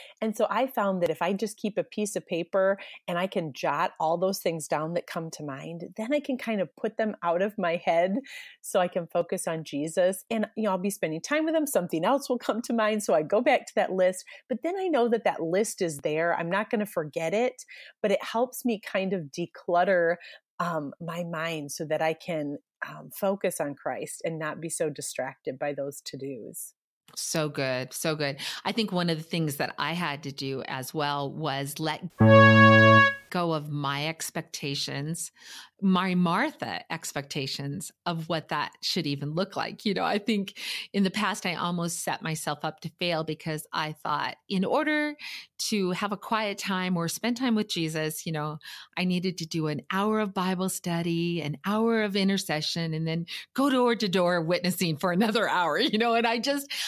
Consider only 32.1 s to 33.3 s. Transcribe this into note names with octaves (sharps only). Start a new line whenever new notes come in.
A2 C#5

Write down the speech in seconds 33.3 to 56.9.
go of my expectations, my Martha expectations of what that should even look like. You know, I think in the past, I almost set myself up to fail because I thought in order to have a quiet time or spend time with Jesus, you know, I needed to do an hour of Bible study, an hour of intercession, and then go door to door witnessing for another hour, you know, and I just,